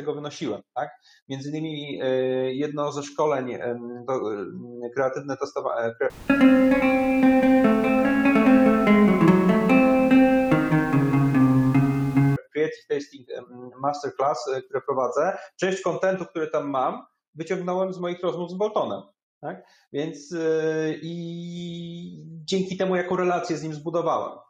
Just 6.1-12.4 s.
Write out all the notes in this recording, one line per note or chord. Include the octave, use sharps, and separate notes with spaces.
C#4
C4
C#4
C4
C4
C4
A3
C4
C#4
C#4
A3
C4
A3
G#3
F#3
E3
F#3
A3
C4
C4
D#3
D#3
C#3
C#3
C3
C#3
C#3